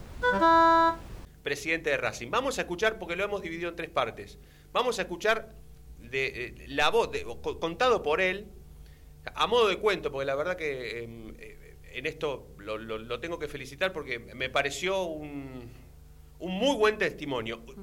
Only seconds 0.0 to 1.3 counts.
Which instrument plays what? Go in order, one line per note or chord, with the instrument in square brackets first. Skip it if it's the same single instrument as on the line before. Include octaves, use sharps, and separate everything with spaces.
[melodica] B4
G3
E4